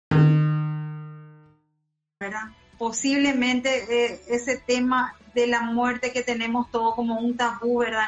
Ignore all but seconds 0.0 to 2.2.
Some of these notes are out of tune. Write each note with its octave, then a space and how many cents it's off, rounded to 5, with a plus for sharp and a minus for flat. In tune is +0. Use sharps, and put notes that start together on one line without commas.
D#3 -35